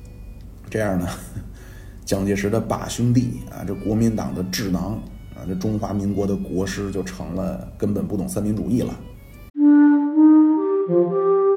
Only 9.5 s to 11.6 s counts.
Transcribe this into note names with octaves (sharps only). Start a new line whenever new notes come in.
D4
D#4
G4
F3
G4